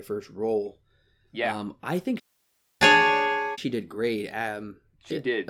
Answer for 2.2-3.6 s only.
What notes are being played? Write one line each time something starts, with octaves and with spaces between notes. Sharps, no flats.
D4 G#4 C#5